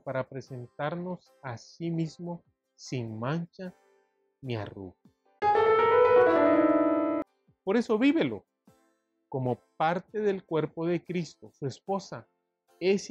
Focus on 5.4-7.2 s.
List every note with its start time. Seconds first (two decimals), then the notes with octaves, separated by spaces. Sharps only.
5.42 G#4
5.55 A4
5.66 A4
5.79 A#4
5.91 B4
6.05 B4
6.16 F#4
6.26 E4
6.36 D4
6.45 D#4
6.54 E4